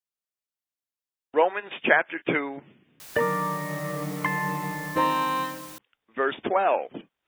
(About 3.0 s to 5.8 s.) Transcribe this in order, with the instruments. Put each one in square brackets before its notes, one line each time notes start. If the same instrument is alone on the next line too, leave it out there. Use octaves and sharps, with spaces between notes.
[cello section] D3 D#3 F#3 [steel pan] A#4 [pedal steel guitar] D5 A#5 D6
[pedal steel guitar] A5 C6
[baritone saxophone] C4 [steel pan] D#4 C5 A#5